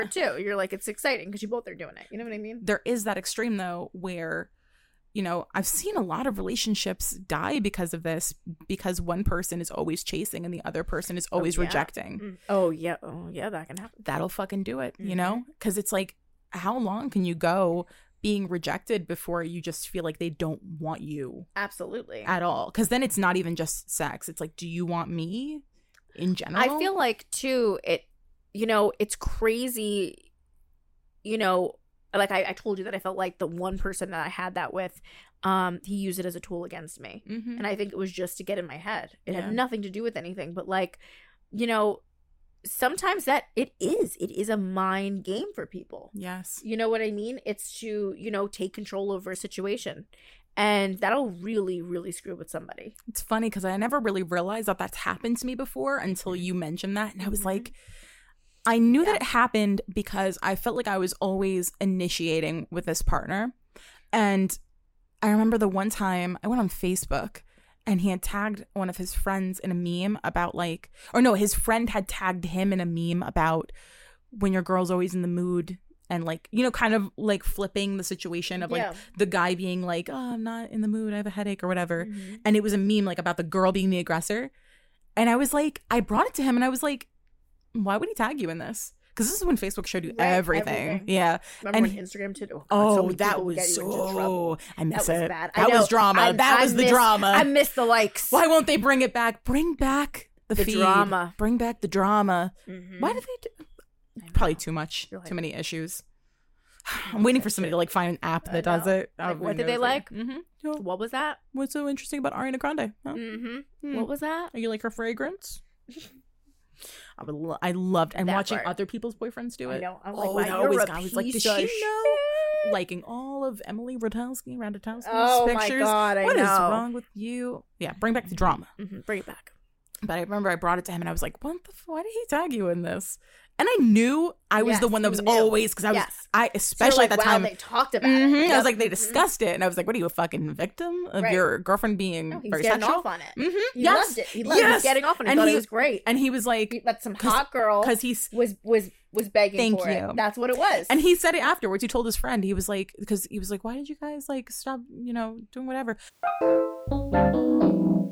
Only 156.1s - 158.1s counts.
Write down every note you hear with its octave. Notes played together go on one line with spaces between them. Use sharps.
F5 G5 D#6
E4 A4 C5 E5 E6
G#1 C#4
D2 G3 C4 D4 F5 A5
B3 C#4 D#4 C#5
F3 G3 B3 C#4 D#4 E4